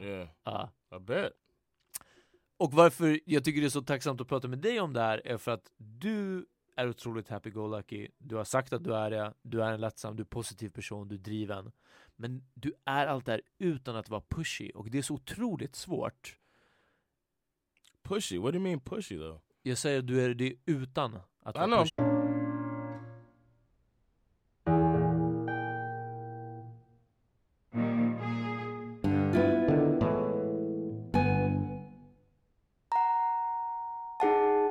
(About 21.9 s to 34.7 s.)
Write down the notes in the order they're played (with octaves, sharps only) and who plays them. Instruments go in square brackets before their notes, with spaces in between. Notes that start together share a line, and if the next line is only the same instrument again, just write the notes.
[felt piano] A#2 C#4 D4
[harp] E2
A#2
G5
[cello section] A#2 D#3 F3 G3 A#3
A#2 G#4
[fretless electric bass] G2 [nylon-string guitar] D3
[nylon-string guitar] B3 E4 F4
[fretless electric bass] D3 D#3
A2 E3 G#3
[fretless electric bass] G1 [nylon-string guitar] B3 G#5
[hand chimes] F#5 A#5
D#4 G#4 F#5 A5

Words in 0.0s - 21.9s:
Yeah, Ja. I bet. Och varför jag tycker det är så tacksamt att prata med dig om det här är för att du är otroligt happy-go-lucky. Du har sagt att du är det, du är en lättsam, du är positiv person, du är driven. Men du är allt det här utan att vara pushy och det är så otroligt svårt. Pushy. What do you mean pushy though? Jag säger du är det utan att vara know pushy.